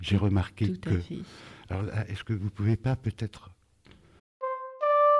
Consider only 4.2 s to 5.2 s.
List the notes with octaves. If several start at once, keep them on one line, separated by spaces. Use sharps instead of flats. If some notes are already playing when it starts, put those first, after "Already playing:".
C5
D5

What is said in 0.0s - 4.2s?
J'ai remarqué que. Alors, ah, est-ce que vous pouvez pas peut-être